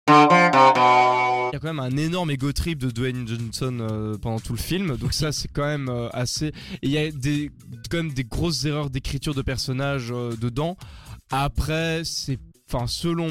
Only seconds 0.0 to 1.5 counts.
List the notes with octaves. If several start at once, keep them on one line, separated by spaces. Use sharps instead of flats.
D3
F3
C3
B2